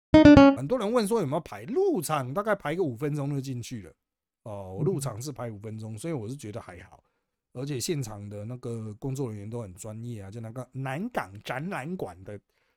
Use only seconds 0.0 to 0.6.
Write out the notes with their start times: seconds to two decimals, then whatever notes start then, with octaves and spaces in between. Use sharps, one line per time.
0.14 D#4
0.25 D4
0.37 C#4